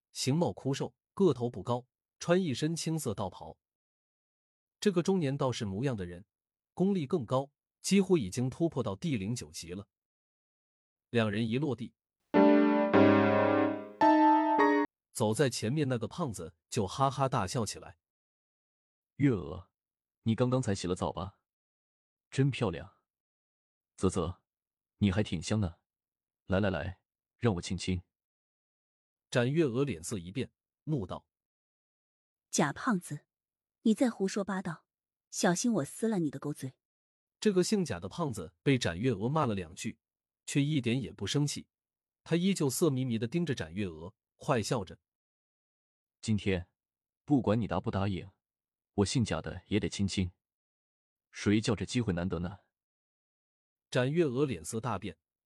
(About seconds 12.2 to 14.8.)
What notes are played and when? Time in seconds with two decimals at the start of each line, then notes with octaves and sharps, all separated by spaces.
12.34 G3 A3 D4
12.93 G#2 G3 C#4
14.01 D#4 E5 A5
14.58 D4 G#4 A#5 C#6 A#6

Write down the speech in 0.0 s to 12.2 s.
形貌枯瘦，个头不高，穿一身青色道袍。这个中年道士模样的人，功力更高，几乎已经突破到地灵九级了。两人一落地，